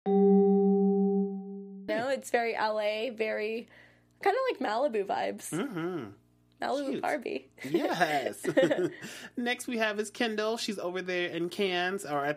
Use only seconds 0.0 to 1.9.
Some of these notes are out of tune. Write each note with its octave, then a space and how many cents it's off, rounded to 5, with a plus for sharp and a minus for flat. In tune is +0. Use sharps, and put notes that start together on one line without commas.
G3 -20 G4 +35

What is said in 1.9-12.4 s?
know, it's very LA, very kind of like Malibu vibes. Mm-hmm. Malibu Cute. Barbie. Yes. Next we have is Kendall. She's over there in Cannes or at